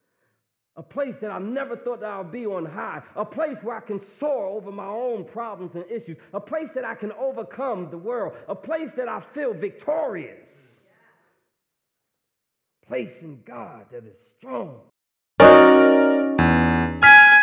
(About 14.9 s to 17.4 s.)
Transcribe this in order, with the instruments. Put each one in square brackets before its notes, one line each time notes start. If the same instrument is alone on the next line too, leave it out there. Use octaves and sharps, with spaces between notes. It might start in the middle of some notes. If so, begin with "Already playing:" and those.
[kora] C#4 D#4 F#4 [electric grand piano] A#4 D5
[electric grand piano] E2
[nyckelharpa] G#5 [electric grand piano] F6 B6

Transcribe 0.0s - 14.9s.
A place that I never thought that I would be on high. A place where I can soar over my own problems and issues. A place that I can overcome the world. A place that I feel victorious. A place in God that is strong.